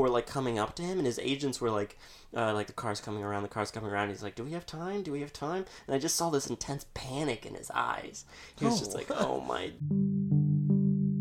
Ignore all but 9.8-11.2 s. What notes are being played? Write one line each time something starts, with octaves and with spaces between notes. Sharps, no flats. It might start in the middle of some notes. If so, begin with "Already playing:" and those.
Already playing: D3
G3
D3
G3